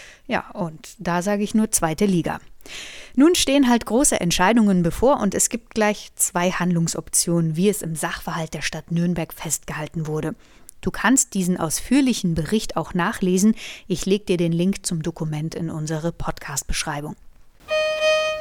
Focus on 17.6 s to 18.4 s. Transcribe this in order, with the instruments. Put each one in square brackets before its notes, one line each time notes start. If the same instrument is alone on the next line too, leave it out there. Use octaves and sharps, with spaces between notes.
[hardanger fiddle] D#5
D#5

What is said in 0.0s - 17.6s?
Ja, und da sage ich nur zweite Liga. Nun stehen halt große Entscheidungen bevor und es gibt gleich zwei Handlungsoptionen, wie es im Sachverhalt der Stadt Nürnberg festgehalten wurde. Du kannst diesen ausführlichen Bericht auch nachlesen. Ich lege dir den Link zum Dokument in unsere Podcast-Beschreibung.